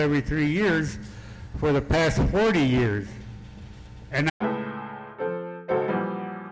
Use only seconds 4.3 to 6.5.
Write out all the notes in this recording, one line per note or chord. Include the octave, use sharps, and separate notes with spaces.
C#2 A2 G#4 B4 E5
F3 C4 A4
G#1 C#2 F#3 A4 C5 D#5
F#2 A#2 E3 F3 G3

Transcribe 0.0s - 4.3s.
every three years for the past 40 years, and